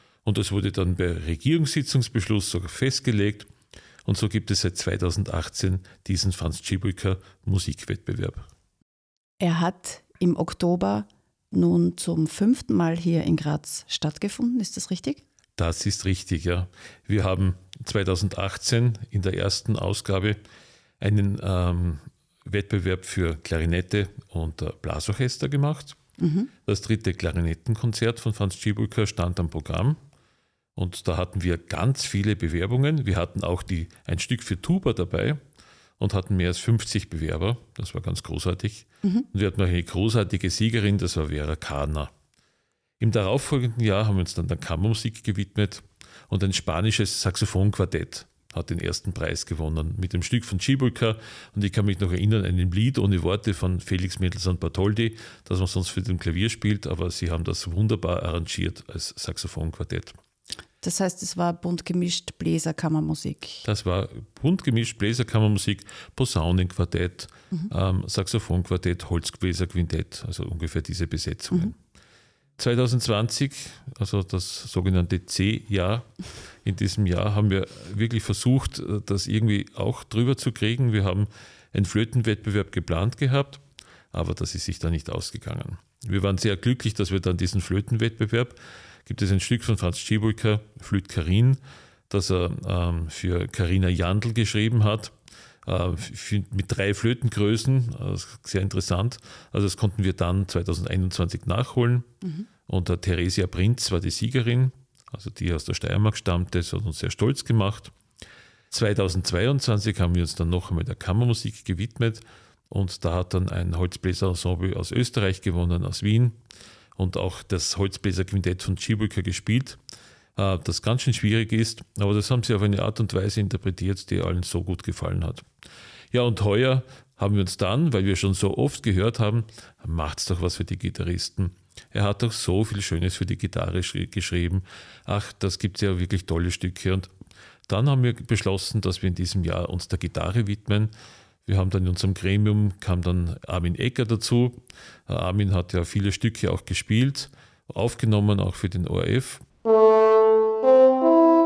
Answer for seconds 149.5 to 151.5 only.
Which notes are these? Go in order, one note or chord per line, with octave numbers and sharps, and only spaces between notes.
A3
C4
E4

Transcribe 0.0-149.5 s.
und das wurde dann bei Regierungssitzungsbeschluss sogar festgelegt. Und so gibt es seit 2018 diesen Franz Tschibuika Musikwettbewerb. Er hat im Oktober nun zum fünften Mal hier in Graz stattgefunden, ist das richtig? Das ist richtig, ja. Wir haben 2018 in der ersten Ausgabe einen ähm, Wettbewerb für Klarinette und äh, Blasorchester gemacht. Mhm. Das dritte Klarinettenkonzert von Franz Schibulker stand am Programm. Und da hatten wir ganz viele Bewerbungen. Wir hatten auch die, ein Stück für Tuba dabei und hatten mehr als 50 Bewerber. Das war ganz großartig. Mhm. Und wir hatten noch eine großartige Siegerin, das war Vera Kahner. Im darauffolgenden Jahr haben wir uns dann der Kammermusik gewidmet und ein spanisches Saxophonquartett. hat den ersten Preis gewonnen mit dem Stück von Cibulka. Und ich kann mich noch erinnern, an ein Lied ohne Worte von Felix Mendelssohn Bartholdy, das man sonst für den Klavier spielt, aber sie haben das wunderbar arrangiert als Saxophonquartett. Das heißt, es war bunt gemischt Bläserkammermusik. Das war bunt gemischt Bläserkammermusik, Posaunenquartett, mhm. ähm, Saxophonquartett, Holzbläserquintett, also ungefähr diese Besetzungen. Mhm. 2020, also das sogenannte C-Jahr, in diesem Jahr haben wir wirklich versucht, das irgendwie auch drüber zu kriegen. Wir haben einen Flötenwettbewerb geplant gehabt, aber das ist sich da nicht ausgegangen. Wir waren sehr glücklich, dass wir dann diesen Flötenwettbewerb, gibt es ein Stück von Franz Schibulker, Flöt Karin, das er ähm, für Karina Jandl geschrieben hat. Äh, mit drei Flötengrößen, äh, sehr interessant. Also das konnten wir dann 2021 nachholen. Mhm. Und Theresia Prinz war die Siegerin, also die aus der Steiermark stammte, das hat uns sehr stolz gemacht. 2022 haben wir uns dann noch einmal der Kammermusik gewidmet und da hat dann ein Holzbläserensemble aus Österreich gewonnen, aus Wien und auch das Holzbläserquintett von Schibulka gespielt. Äh, das ganz schön schwierig ist, aber das haben sie auf eine Art und Weise interpretiert, die allen so gut gefallen hat. Ja, und heuer haben wir uns dann, weil wir schon so oft gehört haben, macht's doch was für die Gitarristen. Er hat doch so viel Schönes für die Gitarre geschrieben. Ach, das gibt ja wirklich tolle Stücke. Und dann haben wir beschlossen, dass wir in diesem Jahr uns der Gitarre widmen. Wir haben dann in unserem Gremium kam dann Armin Ecker dazu. Armin hat ja viele Stücke auch gespielt aufgenommen, auch für den ORF.